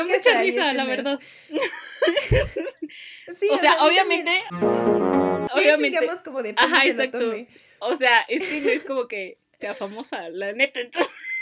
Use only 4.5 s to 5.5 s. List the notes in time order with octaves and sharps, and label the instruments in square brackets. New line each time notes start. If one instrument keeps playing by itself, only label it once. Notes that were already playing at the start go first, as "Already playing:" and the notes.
Already playing: [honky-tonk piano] F3
[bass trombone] A#2 [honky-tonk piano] G#3
[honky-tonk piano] G#3
[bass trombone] F#2
[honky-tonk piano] C#4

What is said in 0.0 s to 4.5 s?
mucha risa, la verdad. Sí, O sea, obviamente- también.